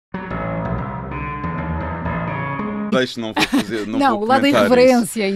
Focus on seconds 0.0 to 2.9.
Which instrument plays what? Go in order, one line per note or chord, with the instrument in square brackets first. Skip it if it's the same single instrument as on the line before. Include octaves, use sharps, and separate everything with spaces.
[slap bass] F#3
A1
A#1
C2
D3
E2
D#2
E2
A1
C#3
G#3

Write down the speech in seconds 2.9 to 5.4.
Deixe, não, vou fazer, não, não o lado da irreverência isso.